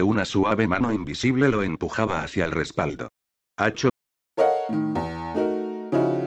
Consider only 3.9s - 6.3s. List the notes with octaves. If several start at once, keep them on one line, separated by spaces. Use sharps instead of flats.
A4 A#4 C#5 D#5 F5 F#5
A2 D#3
E2
A3 D#4 F#4 A#4
C#3 F3 D#4 E4 F#4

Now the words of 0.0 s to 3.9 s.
una suave mano invisible lo empujaba hacia el respaldo. Hacho